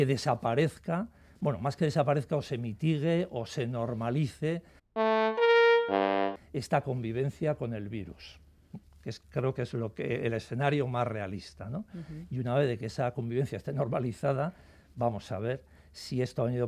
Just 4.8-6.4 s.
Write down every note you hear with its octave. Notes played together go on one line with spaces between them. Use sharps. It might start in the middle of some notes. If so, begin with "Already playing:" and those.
A3
A#4
G2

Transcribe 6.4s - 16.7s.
esta convivencia con el virus que es, creo que es lo que el escenario más realista, ¿no? Y una vez de que esa convivencia esté normalizada, vamos a ver si esto ha venido